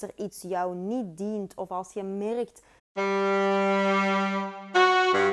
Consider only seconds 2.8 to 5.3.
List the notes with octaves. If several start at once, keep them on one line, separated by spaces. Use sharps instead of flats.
G3
F#4
G2